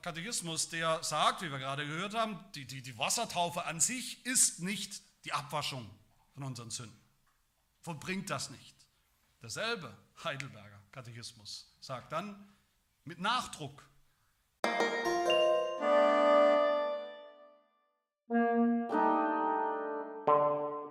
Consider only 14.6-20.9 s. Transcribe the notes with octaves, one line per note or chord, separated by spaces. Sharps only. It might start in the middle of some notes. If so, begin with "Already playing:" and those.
A#3
A#4
F4 A#5
B4 C5 D#5 F7
A3 B3 D4 D5
A#3
G3 A3 D4 D#4
D3